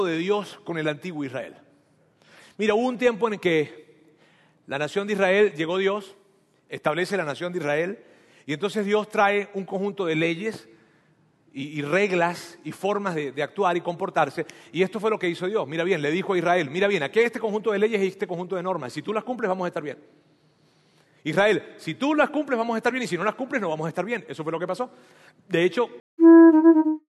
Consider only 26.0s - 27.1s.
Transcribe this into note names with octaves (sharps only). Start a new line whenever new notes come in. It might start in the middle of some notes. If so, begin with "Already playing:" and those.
E4
D#4
E4
D#4
D#4